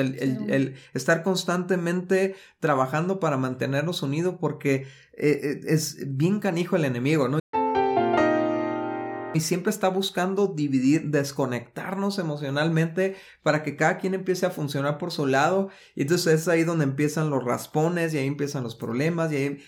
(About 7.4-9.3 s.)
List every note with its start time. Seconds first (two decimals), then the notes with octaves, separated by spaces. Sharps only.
7.53 C4 A4 A5
7.75 G4 G5
7.96 A#2 F4 F5
8.13 F5
8.17 D#4 D#5